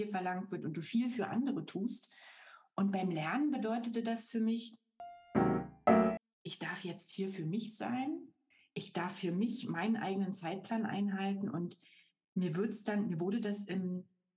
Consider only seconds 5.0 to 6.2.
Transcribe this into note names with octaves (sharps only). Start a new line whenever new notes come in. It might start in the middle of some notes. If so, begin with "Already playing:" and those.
Already playing: F5
C#2 C3 D#3 F#3 A#3
A1 A2 F#3 A#3 E5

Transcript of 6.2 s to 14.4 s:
ich darf jetzt hier für mich sein. Ich darf für mich meinen eigenen Zeitplan einhalten und mir wird's dann, mir wurde das im